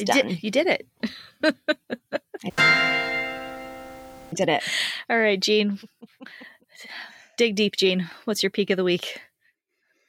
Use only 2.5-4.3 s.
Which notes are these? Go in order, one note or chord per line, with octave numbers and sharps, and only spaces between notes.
C4 E4 A#4 F5